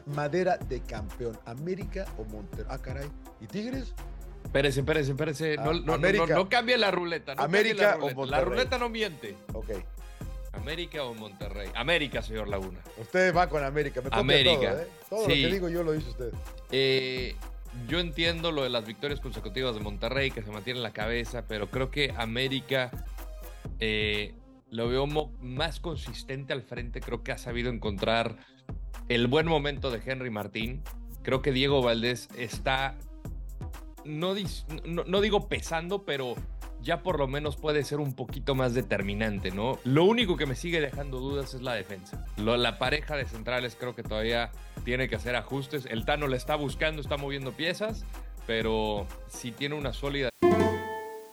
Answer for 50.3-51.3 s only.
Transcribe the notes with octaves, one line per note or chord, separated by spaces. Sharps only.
F4
A3
A4